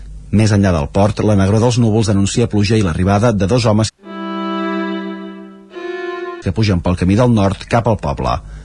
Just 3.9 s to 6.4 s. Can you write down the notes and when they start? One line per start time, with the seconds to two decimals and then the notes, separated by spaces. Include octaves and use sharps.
4.03 G3 E4
5.72 F4 F#4